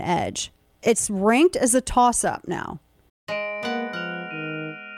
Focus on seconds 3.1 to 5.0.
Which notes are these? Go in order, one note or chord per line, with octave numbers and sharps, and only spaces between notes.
G#3 A#6 D7
A#3 B3 F#5
F3 F#5 F6 F#6 F7
D#3 D#7